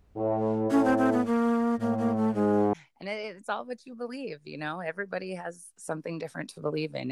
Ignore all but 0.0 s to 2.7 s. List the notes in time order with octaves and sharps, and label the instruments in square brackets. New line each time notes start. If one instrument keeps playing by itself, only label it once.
[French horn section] A2
[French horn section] A2 [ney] C#4
[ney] C4
C4
B3
A#3
[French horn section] A2 [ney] A#3
[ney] A#3
A3
[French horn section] G#2 [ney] G#3